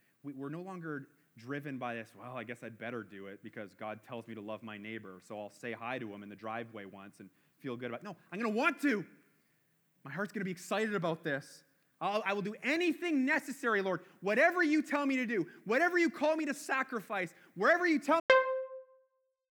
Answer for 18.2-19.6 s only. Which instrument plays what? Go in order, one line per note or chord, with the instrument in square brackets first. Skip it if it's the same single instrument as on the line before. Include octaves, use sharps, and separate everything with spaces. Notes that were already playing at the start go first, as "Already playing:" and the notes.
[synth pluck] C5